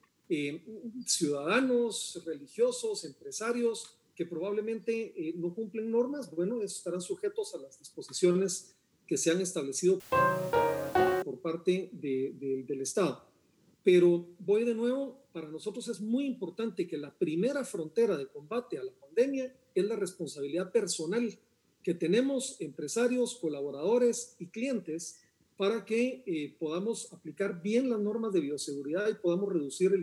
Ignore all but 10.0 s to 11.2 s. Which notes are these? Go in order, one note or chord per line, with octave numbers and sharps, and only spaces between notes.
C3 D#3 F#3 C5
F2 C#3 F3 A#3 D#4 A#4
C#3 F3 C4 F#4
F#4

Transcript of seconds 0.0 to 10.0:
eh, ciudadanos, religiosos, empresarios que probablemente eh, no cumplen normas, bueno, estarán sujetos a las disposiciones que se han establecido